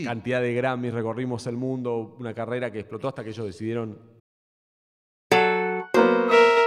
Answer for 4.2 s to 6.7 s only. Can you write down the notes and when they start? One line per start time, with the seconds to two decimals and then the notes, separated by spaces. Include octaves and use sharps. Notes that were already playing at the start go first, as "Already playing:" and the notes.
5.31 F#3 A4 F#5
5.94 F#3 A#3 B3 C5
6.29 A#4 E5